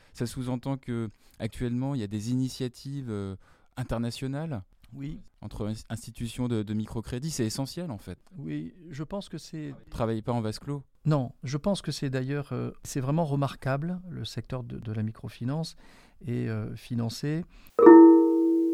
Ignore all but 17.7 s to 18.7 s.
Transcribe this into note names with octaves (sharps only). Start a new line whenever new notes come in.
E4 G#4 A#4